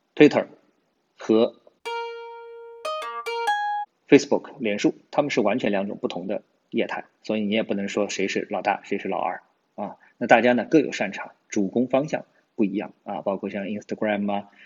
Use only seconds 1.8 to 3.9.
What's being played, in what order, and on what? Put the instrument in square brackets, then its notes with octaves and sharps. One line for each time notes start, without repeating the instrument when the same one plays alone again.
[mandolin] A#4
D#5
A#3
A#4
G#5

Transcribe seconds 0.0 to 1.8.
Twitter 和